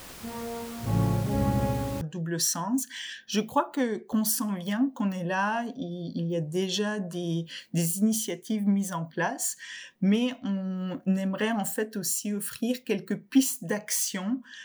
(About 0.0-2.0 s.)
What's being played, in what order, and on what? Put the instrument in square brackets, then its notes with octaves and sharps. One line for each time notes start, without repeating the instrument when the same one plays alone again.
[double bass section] A#3
A1 A2 C#3 F3 C#4
G1 C2 A#2 G#3 C#4